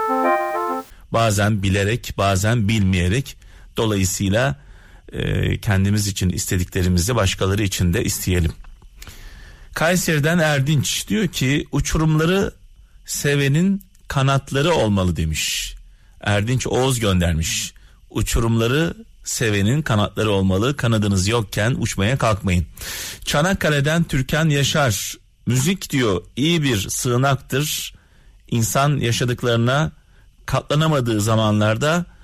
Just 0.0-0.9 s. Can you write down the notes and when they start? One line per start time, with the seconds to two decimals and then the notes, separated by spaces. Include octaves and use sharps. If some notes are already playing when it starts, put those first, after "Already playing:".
Already playing: A4
0.09 C4
0.23 F4 D#5 G5
0.39 F4
0.54 F4 A4
0.69 C4